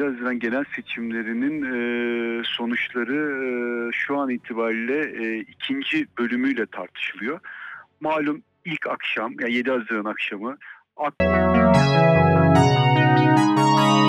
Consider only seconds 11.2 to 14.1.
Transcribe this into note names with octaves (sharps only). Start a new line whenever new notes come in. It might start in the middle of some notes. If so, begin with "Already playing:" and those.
Already playing: E2 F#3 C#5 E5
F#3
A#3
C#3 E5 G#5
E3
F#2
C#3
B2 F#5 A#5
B2
D#4
D#4
G#3 G#5 B5
C#3 A#5 C#6
C#3 B5 D#6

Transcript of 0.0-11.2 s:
Haziran genel seçimlerinin e, sonuçları e, şu an itibariyle e, ikinci bölümüyle tartışılıyor malum ilk akşam yani 7 Haziran akşamı AK